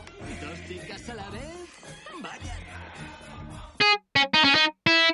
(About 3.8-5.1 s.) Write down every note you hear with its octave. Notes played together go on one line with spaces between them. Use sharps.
G#4
C#4
D#4
C#4
D#4
E4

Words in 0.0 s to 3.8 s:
¿Dos chicas a la vez? ¡Vaya!